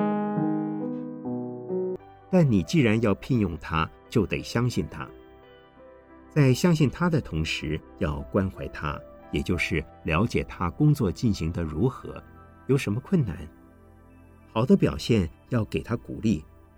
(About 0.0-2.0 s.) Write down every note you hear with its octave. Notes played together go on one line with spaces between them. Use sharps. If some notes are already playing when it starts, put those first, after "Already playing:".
Already playing: D#3 G#3
D#3
B3
B2
F#3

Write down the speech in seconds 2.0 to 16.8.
但你既然要聘用他，就得相信他。在相信他的同时，要关怀他，也就是了解他工作进行的如何，有什么困难，好的表现要给他鼓励，